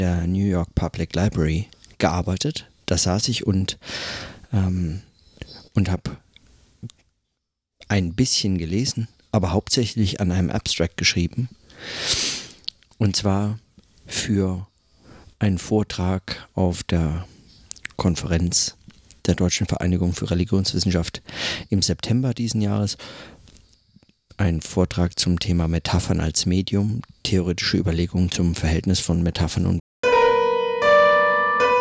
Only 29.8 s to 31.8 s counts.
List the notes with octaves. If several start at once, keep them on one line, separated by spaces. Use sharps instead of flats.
B4
A#4
B4
D5
B4